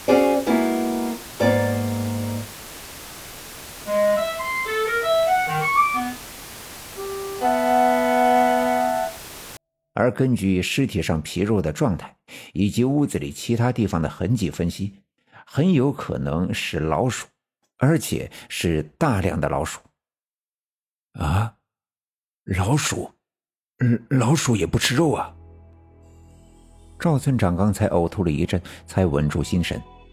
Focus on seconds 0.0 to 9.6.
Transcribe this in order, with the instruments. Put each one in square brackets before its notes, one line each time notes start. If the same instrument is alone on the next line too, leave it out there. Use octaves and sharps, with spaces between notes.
[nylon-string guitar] C#4 F#4 G#4 C5 D5
G#3 A#3 B3 E4 F#4
G#2 A#3 B3 D5
[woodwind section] G#3
E5
C6
A4
A#4
E5
F#5
D#3
C#6
D6
B3
[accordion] G4
[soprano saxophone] B3 [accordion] E5 F#5 A5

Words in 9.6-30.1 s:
而根据尸体上皮肉的状态以及屋子里其他地方的痕迹分析，很有可能是老鼠，而且是大量的老鼠。”啊，老鼠，嗯，老鼠也不吃肉啊！赵村长刚才呕吐了一阵，才稳住心神。